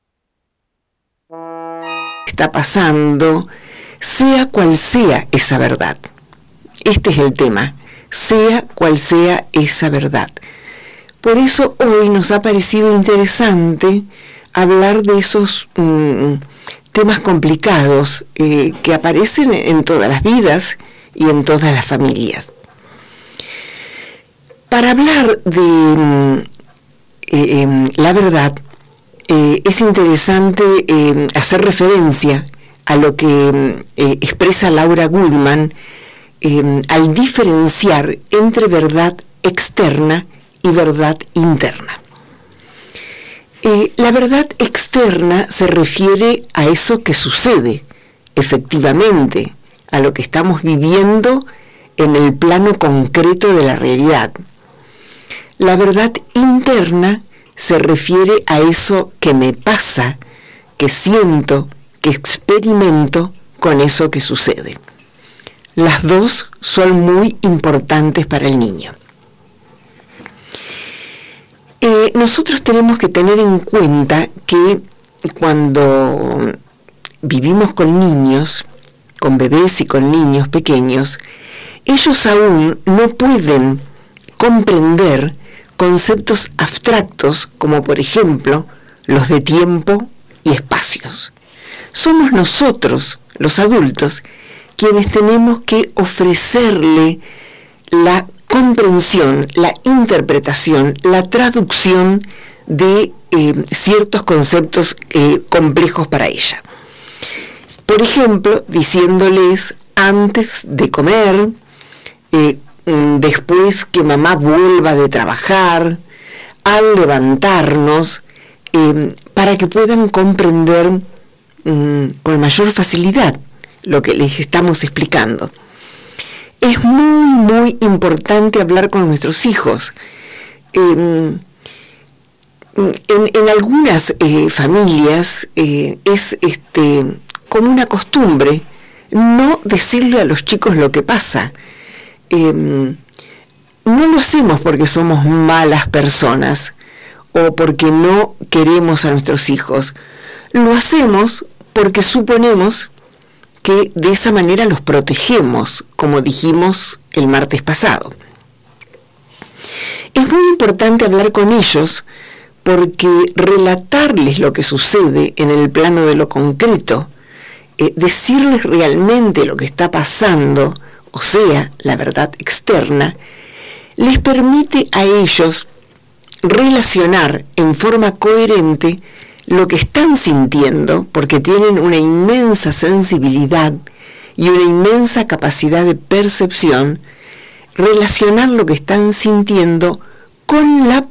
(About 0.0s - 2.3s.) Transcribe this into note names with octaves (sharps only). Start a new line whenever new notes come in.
E3
A#5 D#6